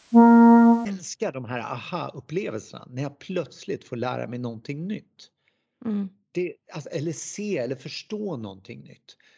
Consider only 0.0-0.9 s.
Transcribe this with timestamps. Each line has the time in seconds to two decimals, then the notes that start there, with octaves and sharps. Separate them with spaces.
0.13 A#3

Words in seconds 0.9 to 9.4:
älskar de här aha-upplevelserna när jag plötsligt får lära mig någonting nytt. Mm. Det, alltså, eller se eller förstå någonting nytt.